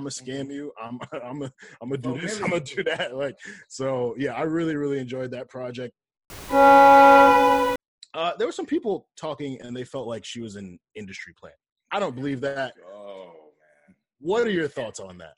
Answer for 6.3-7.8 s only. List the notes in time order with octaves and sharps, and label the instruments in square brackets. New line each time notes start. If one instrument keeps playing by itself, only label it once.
[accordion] C#4 [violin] B4